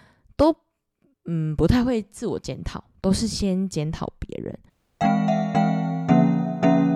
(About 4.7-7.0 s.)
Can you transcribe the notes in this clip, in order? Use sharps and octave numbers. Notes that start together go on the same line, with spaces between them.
E3 G#3 C4 F5 G5
E5 F#5
E3 G#3 C4 F5 G5
D3 F3 A#3 C#4 E5 F#5
D3 F3 A#3 C#4 E5 F#5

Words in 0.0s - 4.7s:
都嗯不太会自我检讨，都是先检讨别人。